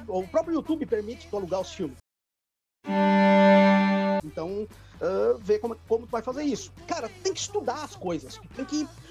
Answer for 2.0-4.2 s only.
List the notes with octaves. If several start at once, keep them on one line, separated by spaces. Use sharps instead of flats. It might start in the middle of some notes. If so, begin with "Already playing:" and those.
G3 D4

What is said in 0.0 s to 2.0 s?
O próprio YouTube permite tu alugar os filmes.